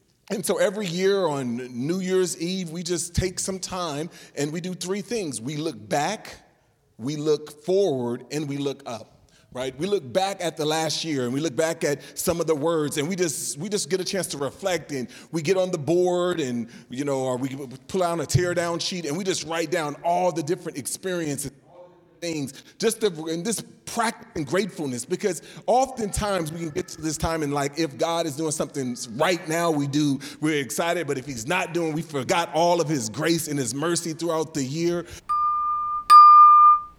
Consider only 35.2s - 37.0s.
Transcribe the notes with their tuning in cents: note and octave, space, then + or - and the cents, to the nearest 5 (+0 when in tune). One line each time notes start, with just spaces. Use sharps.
D6 +40
D6 +40